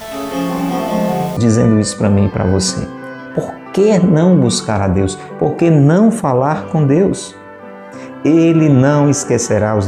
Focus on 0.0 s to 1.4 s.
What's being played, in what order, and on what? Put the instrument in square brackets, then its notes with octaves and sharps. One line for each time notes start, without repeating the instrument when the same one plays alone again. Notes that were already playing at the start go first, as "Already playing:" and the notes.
Already playing: [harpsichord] A3
[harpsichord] C#3 [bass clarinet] C#4
[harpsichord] F3 [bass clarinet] C#4
[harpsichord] C2 [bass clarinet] C4
[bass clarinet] C#4
[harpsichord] F3 [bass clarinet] B3
[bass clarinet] A3
[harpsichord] F3 [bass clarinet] G#3
[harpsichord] C2 [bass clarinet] D3